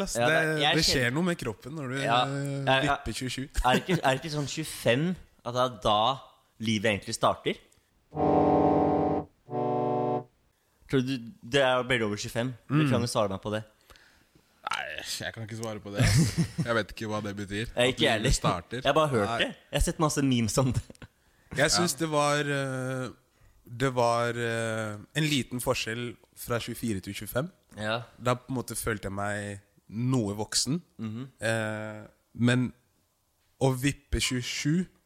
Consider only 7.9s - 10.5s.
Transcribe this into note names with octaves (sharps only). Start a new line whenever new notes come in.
E2 G2 D3 D#3
B2 D3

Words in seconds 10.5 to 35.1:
Tror du det er bare over 25? Mm. Du kan jo svare meg på det. Nei, jeg kan ikke svare på det. Jeg vet ikke hva det betyr. Jeg ikke starter. Jeg har bare hørt Nei. det. Jeg har sett masse memes om det. Jeg syns det var eh, Det var eh, en liten forskjell fra 24 til 25. Ja. Da på en måte følte jeg meg noe voksen. Mhm. eh, men å vippe 27